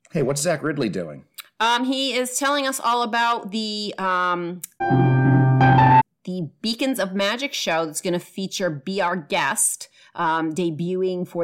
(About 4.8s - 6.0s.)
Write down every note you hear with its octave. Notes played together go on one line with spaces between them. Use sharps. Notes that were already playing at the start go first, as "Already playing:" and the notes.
Already playing: F4 G5
C3
C3
C3 G5
A5